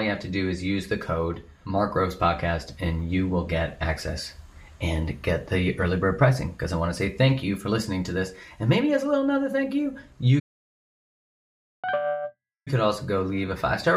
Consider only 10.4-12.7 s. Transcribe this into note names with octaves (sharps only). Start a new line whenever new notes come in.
D5 F#5 G6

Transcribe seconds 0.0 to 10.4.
you have to do is use the code Mark Groves Podcast and you will get access and get the early bird pricing because I want to say thank you for listening to this. And maybe as a little another thank you, you